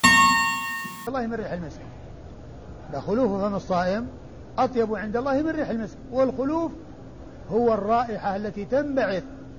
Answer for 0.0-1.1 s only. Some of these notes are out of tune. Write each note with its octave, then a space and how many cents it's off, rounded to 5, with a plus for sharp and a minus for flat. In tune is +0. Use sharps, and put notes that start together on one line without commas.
A#5 -25 C#6 -25